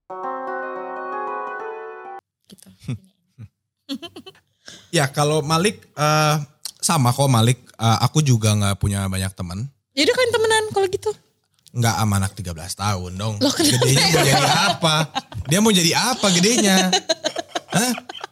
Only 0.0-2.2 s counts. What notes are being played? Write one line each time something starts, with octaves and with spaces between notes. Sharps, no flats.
F#3
C4
F#4
D#5
F#3
D#5
G#4
B4
B4
A4
G5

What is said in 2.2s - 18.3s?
gitu. Ya kalau Malik eh, sama kok Malik, Eh, aku juga nggak punya banyak teman. Jadi kan temenan kalau gitu. Nggak sama anak 13 tahun dong. Loh? Gedenya mau jadi apa? Dia mau jadi apa gedenya? Hah?